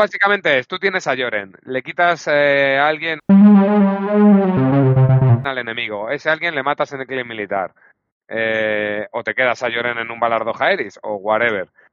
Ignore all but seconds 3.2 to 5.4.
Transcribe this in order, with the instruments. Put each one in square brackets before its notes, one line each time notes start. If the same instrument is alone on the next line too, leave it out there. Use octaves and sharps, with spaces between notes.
[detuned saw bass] G3
G#3
G3
G#3
G3
G#3
G3
F#3
C3
C#3
C3
C3
C3
C3
A#2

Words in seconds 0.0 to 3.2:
básicamente es, tú tienes a Joren, le quitas eh, a alguien